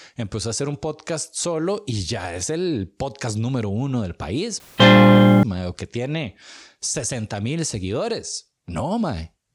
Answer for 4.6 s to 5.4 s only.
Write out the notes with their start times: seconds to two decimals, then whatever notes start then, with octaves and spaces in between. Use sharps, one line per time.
4.79 A#2 G3 D4 F4 C5